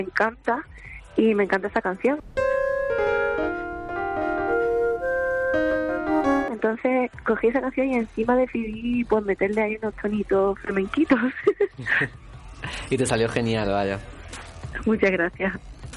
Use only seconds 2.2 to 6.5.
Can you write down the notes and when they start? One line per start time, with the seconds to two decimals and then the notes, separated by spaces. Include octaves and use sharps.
2.37 C5 C#5
2.90 A#4
2.98 G#4
3.07 A#4
3.38 D#4
3.43 F4
3.89 F4
3.96 G4
4.16 D#4
4.22 F4
4.38 G4
4.48 F4 A#4
5.01 C5
5.54 D#4
5.71 D#4
5.89 F4
6.06 D#4 G4
6.24 C#4 C#5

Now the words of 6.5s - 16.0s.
Entonces cogí esa canción y encima decidí pues meterle ahí unos tonitos flamenquitos. Y te salió genial, vaya. Muchas gracias.